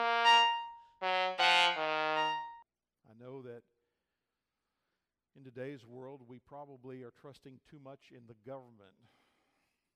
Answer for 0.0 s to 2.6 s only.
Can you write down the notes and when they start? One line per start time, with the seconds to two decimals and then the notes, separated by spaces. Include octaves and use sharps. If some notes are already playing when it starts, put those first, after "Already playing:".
Already playing: A#3
0.25 A#5
1.02 F#3
1.39 F3 F#5
1.77 D#3
2.16 A#5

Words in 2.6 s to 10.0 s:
I know that in today's world we probably are trusting too much in the government